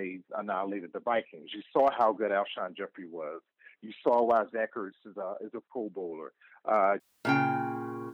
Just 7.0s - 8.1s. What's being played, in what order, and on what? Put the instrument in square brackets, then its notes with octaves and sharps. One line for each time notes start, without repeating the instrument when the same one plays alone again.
[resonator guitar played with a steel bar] A#2 C#3 G5